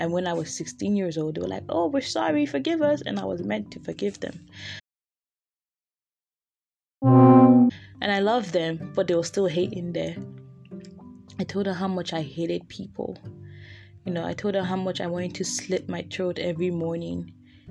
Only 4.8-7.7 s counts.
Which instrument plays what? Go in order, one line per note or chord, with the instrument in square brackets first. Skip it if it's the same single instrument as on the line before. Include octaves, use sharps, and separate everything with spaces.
[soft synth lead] B2 [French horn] C4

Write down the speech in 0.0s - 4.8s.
And when I was 16 years old, they were like, Oh, we're sorry, forgive us. And I was meant to forgive them.